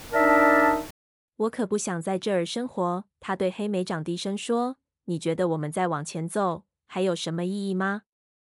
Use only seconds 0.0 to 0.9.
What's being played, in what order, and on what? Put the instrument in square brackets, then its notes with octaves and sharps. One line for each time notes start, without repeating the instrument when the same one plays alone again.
[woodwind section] D4 D#4 A#4 D5 E5 A5